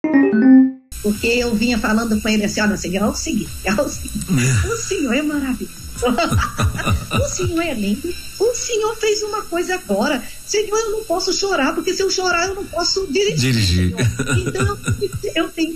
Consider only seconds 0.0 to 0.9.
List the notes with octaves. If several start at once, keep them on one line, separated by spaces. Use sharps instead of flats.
D#4
C#4
G4
A3
C4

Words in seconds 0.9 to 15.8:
porque eu vinha falando com ele assim, olha, Senhor, é o seguinte, é o seguinte, o Senhor é maravilhoso, o Senhor é lindo, o Senhor fez uma coisa agora, Senhor, eu não posso chorar, porque se eu chorar eu não posso dirigir. dirigir. Então eu, eu tenho